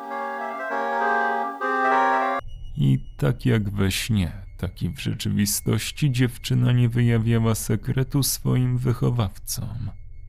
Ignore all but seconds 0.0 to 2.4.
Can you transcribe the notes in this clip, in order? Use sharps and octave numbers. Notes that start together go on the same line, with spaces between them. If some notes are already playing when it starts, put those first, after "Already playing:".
Already playing: A#3 C#4 G4
C#5 F5
E5
F5
C5 E5
A#3 C#4 G4 A#4 C#5
A#4
G#4 C5
C4 G4 G#4 C5
E5
A#4 C#5
E5
C#5 F5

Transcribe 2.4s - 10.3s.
I tak jak we śnie, tak i w rzeczywistości dziewczyna nie wyjawiała sekretu swoim wychowawcom.